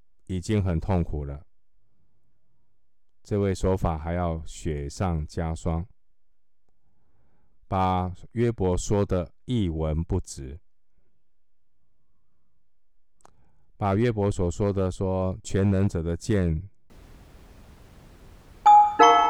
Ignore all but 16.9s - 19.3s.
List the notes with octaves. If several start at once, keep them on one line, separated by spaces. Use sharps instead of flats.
G#5 D#6
D#4 A#4 F5 G5 A#5 C#6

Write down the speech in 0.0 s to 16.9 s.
已经很痛苦了，这位说法还要雪上加霜，把约伯说的一文不值。把约伯所说的“说全能者的箭